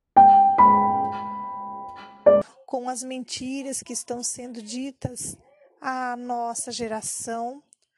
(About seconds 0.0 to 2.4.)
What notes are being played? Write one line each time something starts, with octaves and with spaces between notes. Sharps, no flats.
G5
B5
D5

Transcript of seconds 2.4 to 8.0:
com as mentiras que estão sendo ditas à nossa geração,